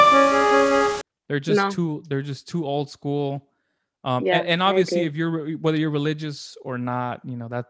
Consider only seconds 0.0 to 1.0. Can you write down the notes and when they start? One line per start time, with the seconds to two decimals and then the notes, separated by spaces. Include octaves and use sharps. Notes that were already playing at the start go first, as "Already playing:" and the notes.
Already playing: D5
0.12 C#4
0.32 G#4
0.51 C#4
0.71 G#4